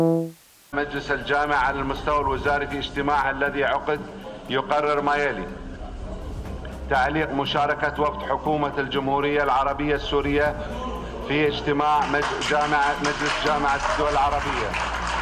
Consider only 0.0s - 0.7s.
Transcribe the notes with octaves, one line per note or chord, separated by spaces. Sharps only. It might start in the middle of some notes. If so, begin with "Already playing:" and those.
Already playing: E3